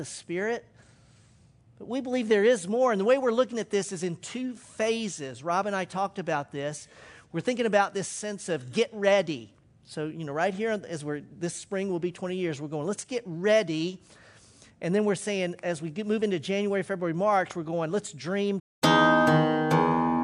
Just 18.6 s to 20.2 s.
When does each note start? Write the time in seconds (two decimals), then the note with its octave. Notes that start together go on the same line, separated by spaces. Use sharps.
18.83 E2 D#4
19.27 D#3
19.71 E2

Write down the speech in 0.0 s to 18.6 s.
Spirit. But we believe there is more. And the way we're looking at this is in two phases. Rob and I talked about this. We're thinking about this sense of get ready. So, you know, right here, as we're, this spring will be 20 years, we're going, let's get ready and then we're saying, as we move into January, February, March, we're going, let's dream